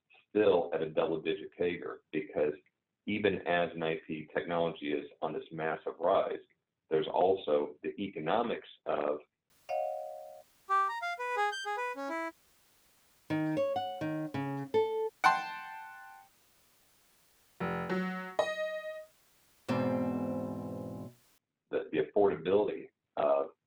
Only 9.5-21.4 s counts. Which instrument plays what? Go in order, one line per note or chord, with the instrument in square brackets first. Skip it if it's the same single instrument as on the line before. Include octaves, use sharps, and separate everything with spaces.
[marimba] C#5 D#5 F5 F#5
[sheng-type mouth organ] G4
A#5
F5
B4
G#4
G6
G#4
B4
C#4
E4
[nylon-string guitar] D#3
C#5
F#5
D#3
C#3
A4
[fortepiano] F#5 G5 A5 C6
[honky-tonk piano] F1
F#3
D#5
[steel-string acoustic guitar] E2 G#2 B2 C4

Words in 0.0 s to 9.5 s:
still at a double-digit CAGR because even as an IP technology is on this massive rise, there's also the economics of